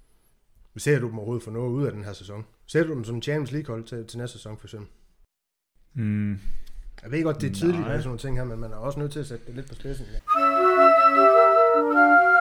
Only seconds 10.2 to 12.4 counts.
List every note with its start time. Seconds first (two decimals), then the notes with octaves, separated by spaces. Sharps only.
10.28 D#6
10.35 C#4 E5 E6
10.55 F#4
10.75 C#4
10.95 C#4
11.15 G4
11.35 A#4
11.54 A#4
11.74 D4
11.89 E6
11.94 F#4 F5 F6
12.14 F#4